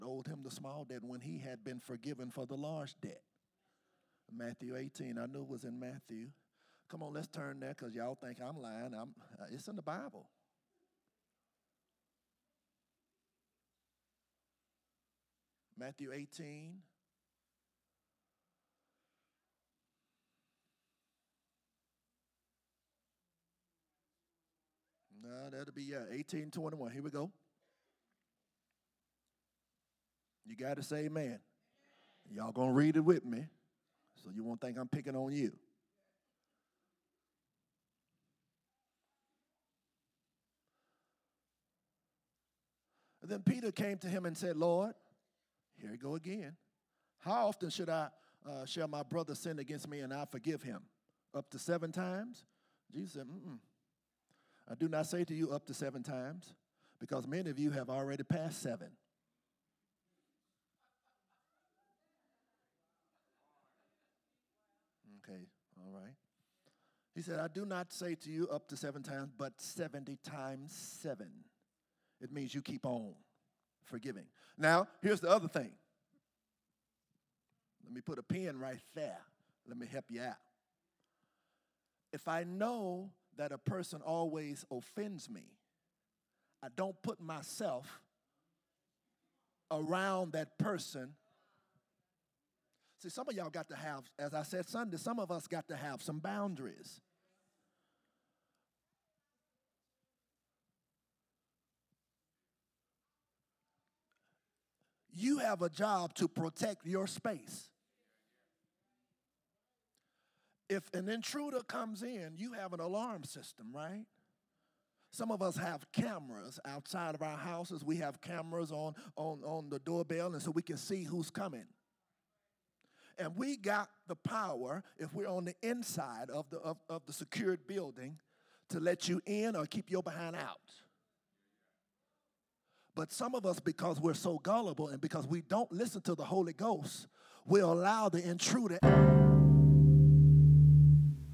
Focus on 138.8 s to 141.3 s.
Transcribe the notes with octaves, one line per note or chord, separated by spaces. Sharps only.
D2 C3 G3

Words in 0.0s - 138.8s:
owed him the small debt when he had been forgiven for the large debt. Matthew 18. I knew it was in Matthew. Come on, let's turn there because y'all think I'm lying. I'm, uh, it's in the Bible. Matthew 18. No, that'll be yeah, 1821. Here we go. You got to say amen. Y'all gonna read it with me, so you won't think I'm picking on you. And then Peter came to him and said, Lord, here you go again. How often should I uh, shall my brother sin against me and I forgive him? Up to seven times? Jesus said, Mm-mm. I do not say to you up to seven times, because many of you have already passed seven. Okay, all right. He said, I do not say to you up to seven times, but 70 times seven. It means you keep on forgiving. Now, here's the other thing. Let me put a pin right there. Let me help you out. If I know that a person always offends me, I don't put myself around that person. See, some of y'all got to have, as I said Sunday, some of us got to have some boundaries. You have a job to protect your space. If an intruder comes in, you have an alarm system, right? Some of us have cameras outside of our houses. We have cameras on, on, on the doorbell, and so we can see who's coming. And we got the power, if we're on the inside of the, of, of the secured building, to let you in or keep your behind out. But some of us, because we're so gullible and because we don't listen to the Holy Ghost, we allow the intruder,